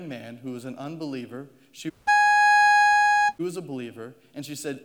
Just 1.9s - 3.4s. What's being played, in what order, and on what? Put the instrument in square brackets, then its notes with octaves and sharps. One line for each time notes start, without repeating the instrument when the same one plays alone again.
[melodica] G#5